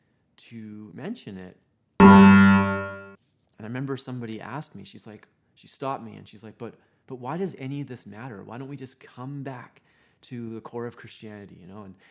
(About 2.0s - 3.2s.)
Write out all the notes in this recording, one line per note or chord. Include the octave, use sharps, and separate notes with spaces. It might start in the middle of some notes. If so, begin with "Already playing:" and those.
Already playing: G2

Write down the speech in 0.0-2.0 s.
to mention it.